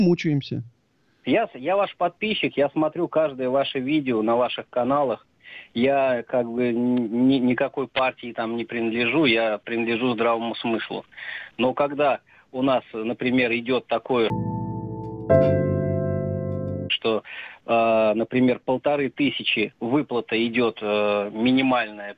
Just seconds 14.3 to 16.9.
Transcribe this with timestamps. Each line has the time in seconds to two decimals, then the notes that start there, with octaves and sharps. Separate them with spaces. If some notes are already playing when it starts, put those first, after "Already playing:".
Already playing: B1 A2 E3 G3 B3 A5
15.30 G1 F#2 D3 F#3 C5 E5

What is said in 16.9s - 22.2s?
что, э, например, полторы тысячи выплата идет э, минимальная